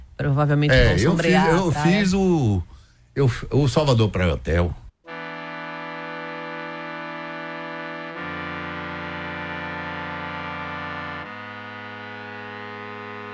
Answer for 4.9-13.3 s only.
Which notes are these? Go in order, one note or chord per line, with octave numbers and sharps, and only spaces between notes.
E3 B3 D4
F2 D3 F3 B3 D4
G#2 G#3 B3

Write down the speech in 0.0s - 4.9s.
provavelmente é, vão sombrear. Eu fiz, eu fiz o. Eu, o Salvador Praia Hotel